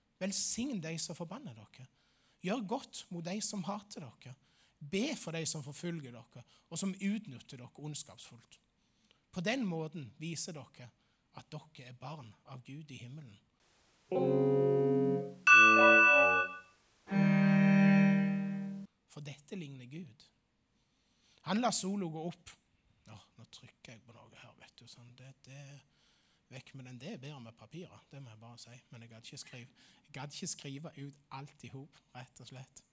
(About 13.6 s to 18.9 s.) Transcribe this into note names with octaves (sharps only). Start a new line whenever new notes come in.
C#3 F#3 C4
A2 D6 F#6 E7
D5 F#5 B5
F#2 C#4
D#3 G3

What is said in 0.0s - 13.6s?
Velsign de som forbanner dere. Gjør godt mot de som hater dere. Be for de som forfølger dere, og som utnytter dere ondskapsfullt. På den måten viser dere at dere er barn av Gud i himmelen.